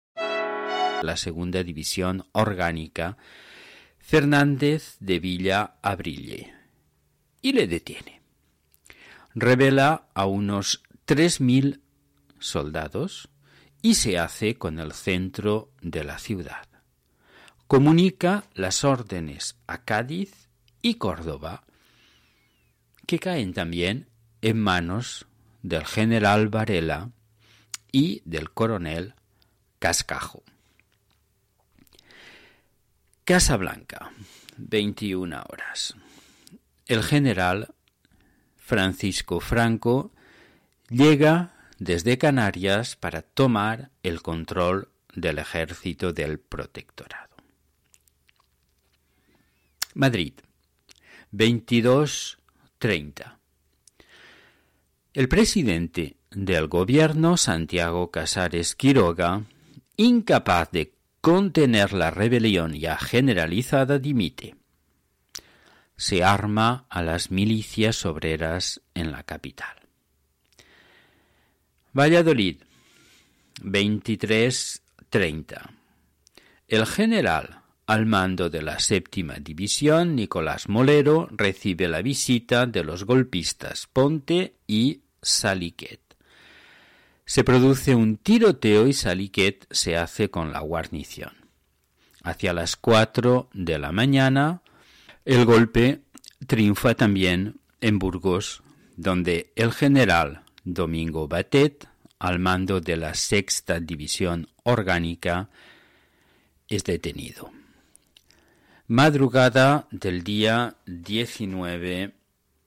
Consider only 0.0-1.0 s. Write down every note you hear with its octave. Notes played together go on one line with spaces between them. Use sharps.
B2 G#3 C#4 E4 E5
F#5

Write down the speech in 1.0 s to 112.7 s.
la segunda división orgánica, Fernández de Villa Abrille, y le detiene. Revela a unos tres mil soldados y se hace con el centro de la ciudad. Comunica las órdenes a Cádiz y Córdoba, que caen también en manos del general Varela y del coronel Cascajo. Casa Blanca, 21 horas. El general Francisco Franco llega desde Canarias para tomar el control del ejército del protectorado. Madrid, 22.30. El presidente del gobierno, Santiago Casares Quiroga, incapaz de contener la rebelión ya generalizada, dimite. Se arma a las milicias obreras en la capital. Valladolid, 23.30. El general al mando de la séptima división, Nicolás Molero recibe la visita de los golpistas Ponte y Saliquet. Se produce un tiroteo y Saliquet se hace con la guarnición. Hacia las cuatro de la mañana, el golpe triunfa también en Burgos, donde el general Domingo Batet, al mando de la sexta división orgánica, es detenido. Madrugada del día 19,